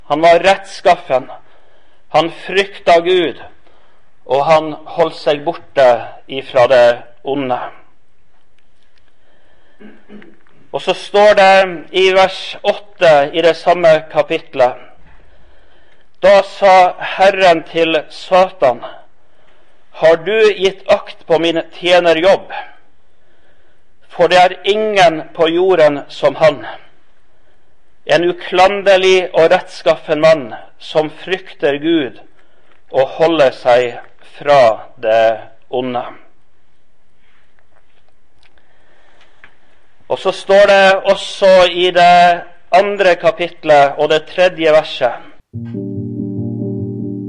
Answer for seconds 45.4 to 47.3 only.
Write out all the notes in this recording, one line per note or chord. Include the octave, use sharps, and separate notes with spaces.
A#2
G3 D4
A#2
G3 D4
A#2
G3 D4
A#2
G3 D4